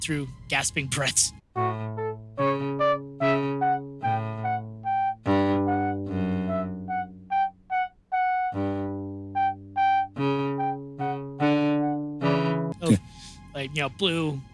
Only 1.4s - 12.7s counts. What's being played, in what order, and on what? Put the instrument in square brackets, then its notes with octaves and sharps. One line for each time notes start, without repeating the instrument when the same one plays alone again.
[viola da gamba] A2 [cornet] F#4
[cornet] A4
[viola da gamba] C#3 [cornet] C#5
[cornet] D5
[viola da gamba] C#3 [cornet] E5
[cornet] F#5
[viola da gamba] A2 [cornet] G5
[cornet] F#5
G5
[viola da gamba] G2
[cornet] F#5
[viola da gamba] F#2
[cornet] E5
F#5
G5
F#5
F#5
[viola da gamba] G2
[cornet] G5
G5
[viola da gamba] C#3
[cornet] G5
[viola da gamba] C#3 [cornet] F#5
[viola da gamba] D3 [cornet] F#5
[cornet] F#5
[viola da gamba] C#3 E3 [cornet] D5